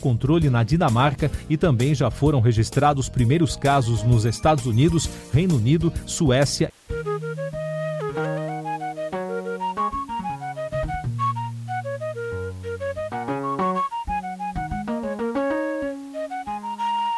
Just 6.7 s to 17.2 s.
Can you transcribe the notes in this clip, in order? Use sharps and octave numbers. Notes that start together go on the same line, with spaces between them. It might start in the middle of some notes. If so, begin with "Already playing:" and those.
D#3 A#4
G#4
A#4
C#5
D#3 D#5
G#4
C#3
D#3 A#4
C#5
D#5
F#5
G#5
F#5
D#5
F#3 C#5
A#4
A#4
A#5
G#3 C#6
C#4 C#6
A#3 A#5
F#3 G#5
C#3
F#5
D#5
C#3 D#5
D#3
F#5
D#3
A#2
C#6
A#5
F#5
C#5
D#5
A#4
F#2
A#4
C#5
G#2 D#5
A#2 F#5
C#3 G#5
C#6
F#3 C#6
C#6
A#5
F#3 G#5
F#5
G#5
D#3 F#5
G#3 F#5
A#3 D#5
G#3 C#5
A#3 A#4
C#4 C#5
D#4
C#4
D#5
F#5
G#3 G#5
A#5
A#5